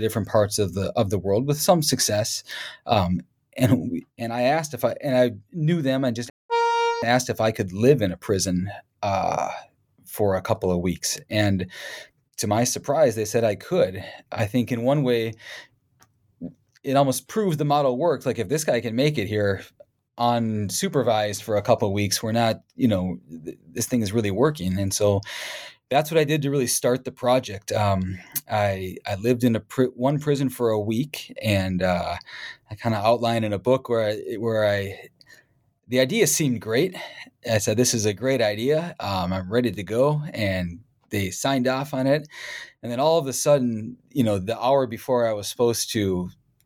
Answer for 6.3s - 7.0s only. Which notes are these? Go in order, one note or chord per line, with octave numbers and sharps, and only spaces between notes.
A#4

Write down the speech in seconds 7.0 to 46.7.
asked if I could live in a prison uh, for a couple of weeks, and to my surprise, they said I could. I think in one way, it almost proves the model works. Like if this guy can make it here, unsupervised for a couple of weeks we're not you know th- this thing is really working and so that's what I did to really start the project. Um, I I lived in a pr- one prison for a week, and uh, I kind of outlined in a book where I where I the idea seemed great. I said this is a great idea. Um, I'm ready to go, and they signed off on it. And then all of a sudden, you know, the hour before I was supposed to